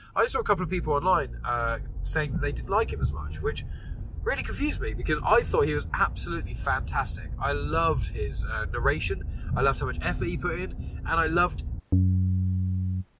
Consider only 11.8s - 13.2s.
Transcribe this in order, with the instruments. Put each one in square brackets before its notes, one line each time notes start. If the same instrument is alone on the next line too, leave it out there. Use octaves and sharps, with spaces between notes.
[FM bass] F#2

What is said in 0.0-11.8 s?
I saw a couple of people online uh, saying they didn't like him as much, which really confused me because I thought he was absolutely fantastic. I loved his uh, narration, I loved how much effort he put in, and I loved